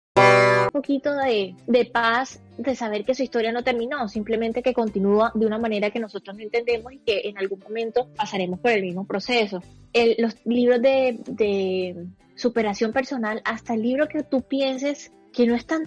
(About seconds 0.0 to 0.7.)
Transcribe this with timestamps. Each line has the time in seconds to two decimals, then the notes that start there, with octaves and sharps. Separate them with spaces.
0.17 B2 G3